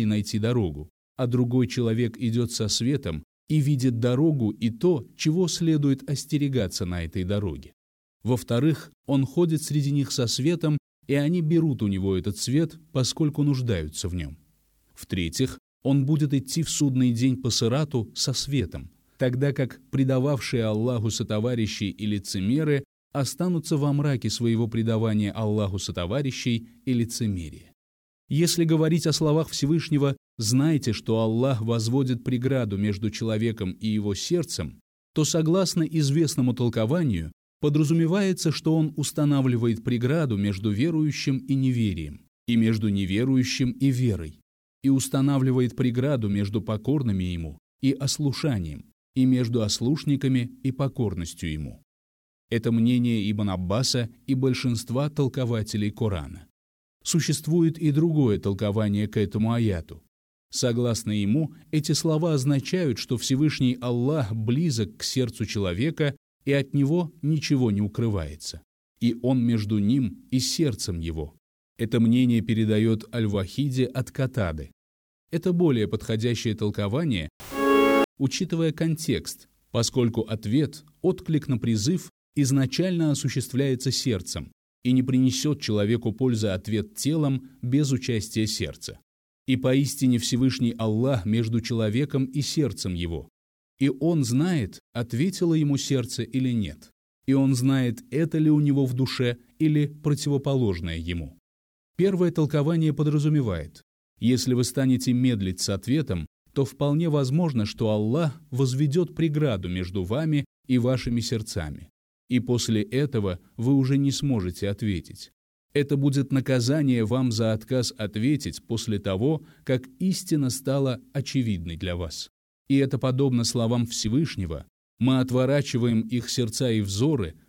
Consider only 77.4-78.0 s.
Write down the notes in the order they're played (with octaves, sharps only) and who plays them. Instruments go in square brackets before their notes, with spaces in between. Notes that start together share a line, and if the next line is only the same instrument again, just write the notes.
[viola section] A3 C#4 F4 G#4 C#5